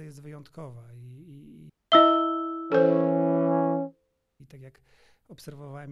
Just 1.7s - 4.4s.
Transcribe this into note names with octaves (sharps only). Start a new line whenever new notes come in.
E4 D#5 E5 E6 G7
E3 C#4 A4 C5